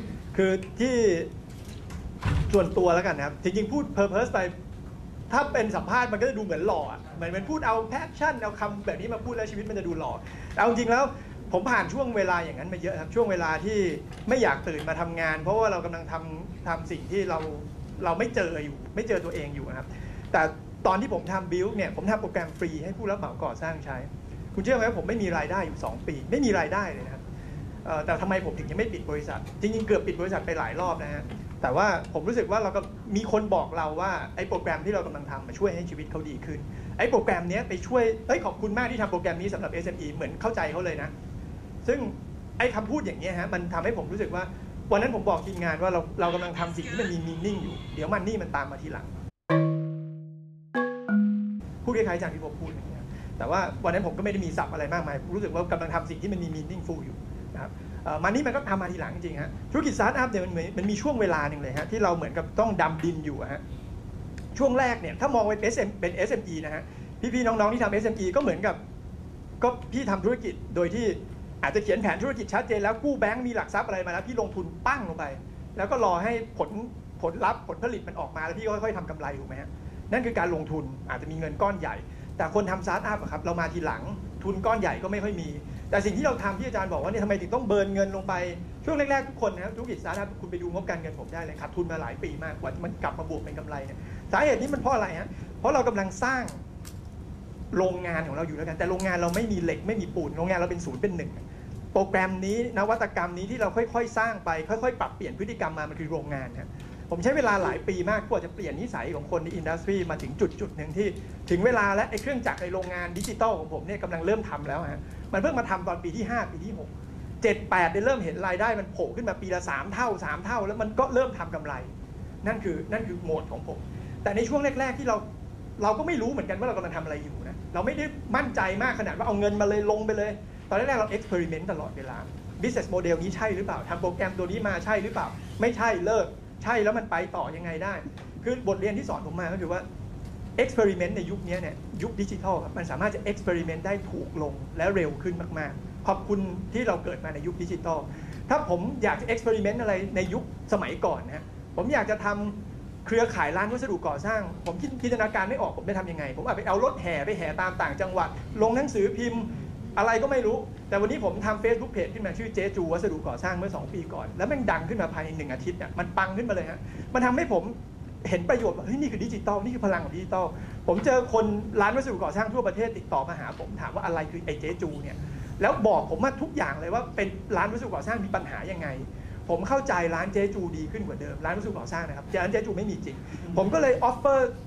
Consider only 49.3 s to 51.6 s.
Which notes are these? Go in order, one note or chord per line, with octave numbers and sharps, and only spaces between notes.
D#3 E4 C#5 D#5 C#6
B3 B4 C#6
G#3